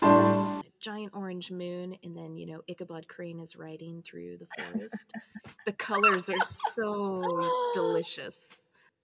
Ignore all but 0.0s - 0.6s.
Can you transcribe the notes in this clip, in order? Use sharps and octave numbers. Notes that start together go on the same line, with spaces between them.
A2 G3 D4 A5 C6